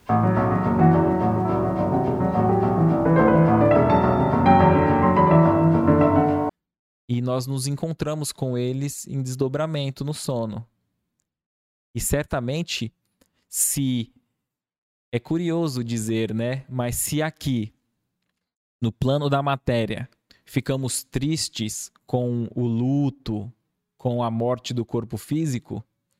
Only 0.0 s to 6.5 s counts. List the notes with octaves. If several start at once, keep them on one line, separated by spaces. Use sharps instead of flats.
A1
F#3
B1
F#3
F#1
E3 F#4
E2
F#3
A1
F#3 F#4
E4
C2
F#3 E4
G1
C3 F#4
E1
F#3
A1 F#4
F#3 G4
B1
E3
C2
E3 B4
D2 C5
B4
E3
A1
D3 D5
E5
E1
F#3 A5
B1
C3
F#1
F#3 G5
E2
D3
F#1
F#3 C6
E2 B5
D5
E3 E5
G1
E3
F#1
D3 D5
G1 E5
D3 F#5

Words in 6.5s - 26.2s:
e nós nos encontramos com eles em desdobramento no sono. E certamente, se é curioso dizer, né? Mas se aqui, no plano da matéria, ficamos tristes com o luto, com a morte do corpo físico,